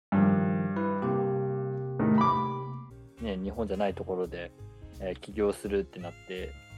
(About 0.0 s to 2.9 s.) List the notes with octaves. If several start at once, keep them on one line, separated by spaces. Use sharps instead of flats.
G2 D#3 F3 G3
E4 B4
C3 A#3 G4
A2 D#3
B5 D6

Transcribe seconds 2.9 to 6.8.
ね、日本じゃないところで、えー起業するってなって、